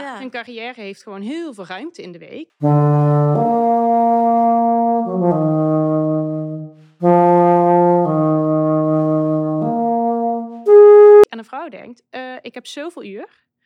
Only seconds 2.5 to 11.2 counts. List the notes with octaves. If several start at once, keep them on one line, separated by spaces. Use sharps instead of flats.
D3
A#3
F#3
F3
D#3
F3
D#3
A#3
G#4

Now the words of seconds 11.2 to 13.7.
En een vrouw denkt, eh, ik heb zoveel uur.